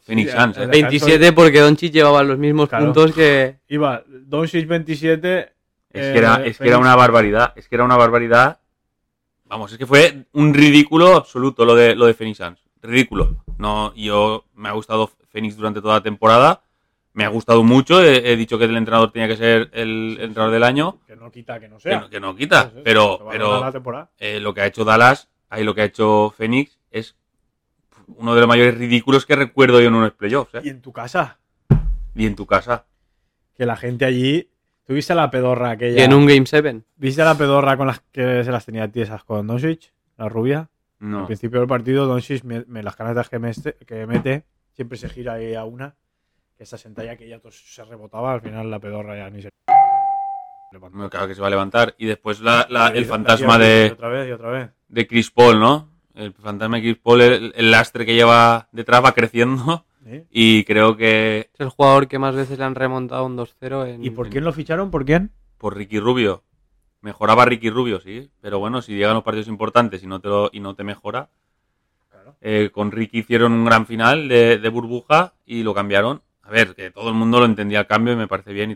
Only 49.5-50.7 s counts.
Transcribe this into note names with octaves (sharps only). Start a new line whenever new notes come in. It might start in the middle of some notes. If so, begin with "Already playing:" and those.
F#5 G5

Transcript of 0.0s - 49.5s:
Phoenix Sí, Suns. al- eh. al- 27 porque Doncic llevaba los mismos Claro. puntos que. Iba Doncic 27. Es que, era, eh, es que era una barbaridad. Es que era una barbaridad. Vamos, es que fue un ridículo absoluto lo de, lo de Phoenix Suns. Ridículo. No, yo me ha gustado Phoenix durante toda la temporada. Me ha gustado mucho. He, he dicho que el entrenador tenía que ser el entrenador del año. Que no quita que no Que sea. no, que no quita. Eso es, Pero, que pero ganar la temporada. eh, lo que ha hecho Dallas, ahí lo que ha hecho Phoenix, es uno de los mayores ridículos que recuerdo yo en unos playoffs. ¿eh? Y en tu casa, Y en tu casa. que la gente allí. ¿Tuviste la pedorra y aquella? en un Game 7. ¿Viste la pedorra con las que se las tenía tiesas con Doncic? La rubia. Al No. principio del partido, Doncic, me, me- las canastas que, mete- que mete, siempre se gira ahí a una. Que esa sentalla que ya todo se rebotaba, al final la pedorra ya ni se